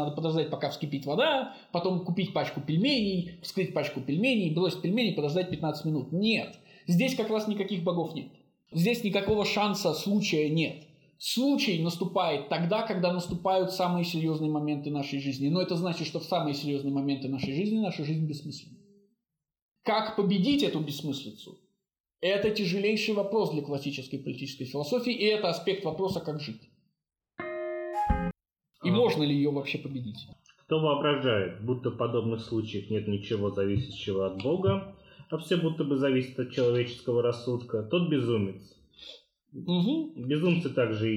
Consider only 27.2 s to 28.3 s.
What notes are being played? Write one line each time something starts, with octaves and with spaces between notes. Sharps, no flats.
F4 D#5
G#5
F3 C4 G#4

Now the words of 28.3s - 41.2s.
И а. можно ли ее вообще победить? Кто воображает, будто в подобных случаях нет ничего зависящего от Бога, а все будто бы зависит от человеческого рассудка, тот безумец. Угу. Безумцы также